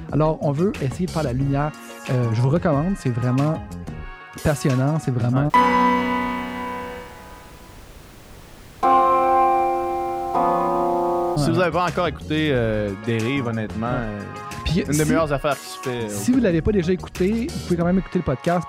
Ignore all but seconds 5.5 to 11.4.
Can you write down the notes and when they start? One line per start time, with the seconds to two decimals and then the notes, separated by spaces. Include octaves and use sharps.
5.54 F#2 B3 B5
8.83 C4 F4 F#5 D6
10.34 F3 B3 C#4